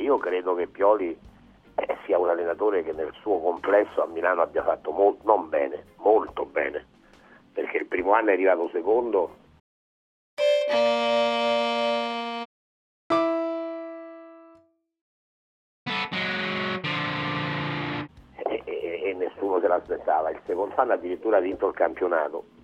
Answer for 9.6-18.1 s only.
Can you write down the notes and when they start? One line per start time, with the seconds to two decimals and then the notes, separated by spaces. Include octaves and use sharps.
10.38 C5 D5
10.69 A#3
13.10 E4 D6
15.87 B3 A4
16.13 F#3 G#3
16.84 D3 F3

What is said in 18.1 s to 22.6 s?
e, e- e nessuno se l'aspettava, il secondo anno addirittura ha vinto il campionato.